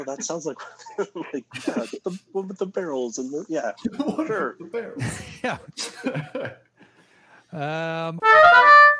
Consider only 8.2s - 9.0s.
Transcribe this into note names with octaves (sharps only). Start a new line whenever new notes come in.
A4
D#5
F5
B4
D5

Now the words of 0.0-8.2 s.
that sounds like, like yeah, the one with the barrels and the yeah. Sure. The barrels. Yeah. Um,